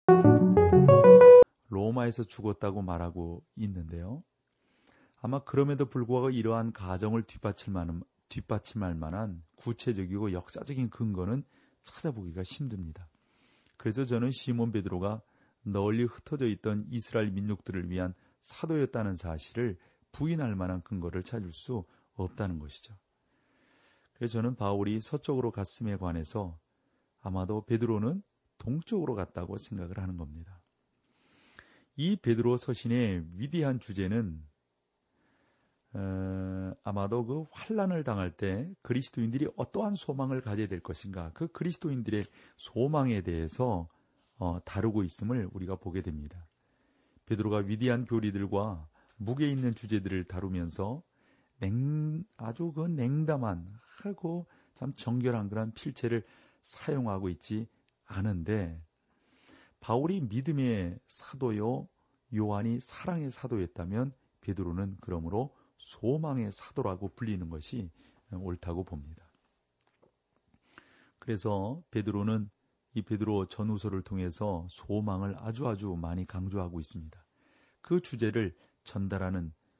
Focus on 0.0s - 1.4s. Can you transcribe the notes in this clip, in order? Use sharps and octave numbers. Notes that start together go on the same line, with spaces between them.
F3 F#4
A2 D4
F#3
F2 G#4
C#3 F#3 F#4
A2 C#5
F#3 B4
B4